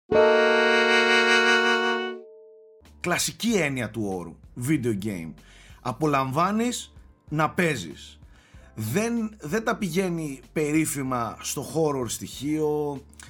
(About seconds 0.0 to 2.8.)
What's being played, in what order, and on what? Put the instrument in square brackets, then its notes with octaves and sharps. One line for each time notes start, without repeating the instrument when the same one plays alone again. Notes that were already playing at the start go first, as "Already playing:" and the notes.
[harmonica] A#3 F#4 [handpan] A4 D#5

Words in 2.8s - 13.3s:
κλασική έννοια του όρου video game. Απολαμβάνεις να παίζεις. Δεν, δεν τα πηγαίνει περίφημα στο horror στοιχείο